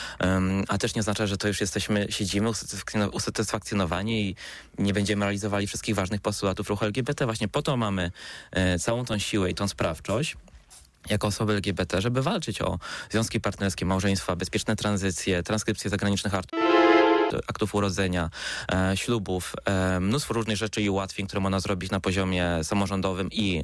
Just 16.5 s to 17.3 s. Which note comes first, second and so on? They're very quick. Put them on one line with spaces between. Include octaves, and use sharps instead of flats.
E4 A4 F4 C5 G#4